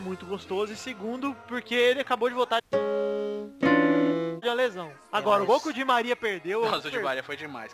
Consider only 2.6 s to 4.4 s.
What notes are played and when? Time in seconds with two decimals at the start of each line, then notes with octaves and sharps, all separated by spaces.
2.73 G#3 C#4
3.63 E3 C#4 D4 F4 D#5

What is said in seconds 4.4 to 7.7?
de uma lesão. Agora, o gol que o Di Maria perdeu... eu Nossa, o Di Maria foi demais,